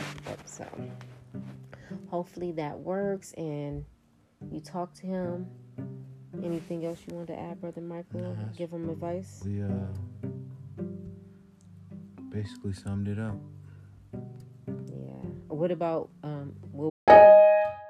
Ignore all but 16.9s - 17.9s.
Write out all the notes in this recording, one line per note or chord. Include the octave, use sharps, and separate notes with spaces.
D#5 G#5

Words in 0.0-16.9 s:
So hopefully that works and you talk to him. Anything else you want to add, Brother Michael? Nah, Give him advice? We uh basically summed it up. Yeah. What about, um, what